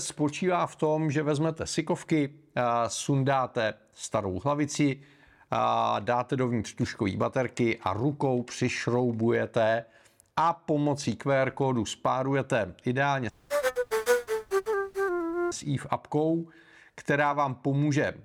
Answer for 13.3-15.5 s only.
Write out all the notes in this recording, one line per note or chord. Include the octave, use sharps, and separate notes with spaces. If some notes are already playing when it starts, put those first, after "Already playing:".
D5
C5
B4
A4
B4
A4
G4
A4
G4
G4
F4
E4
F4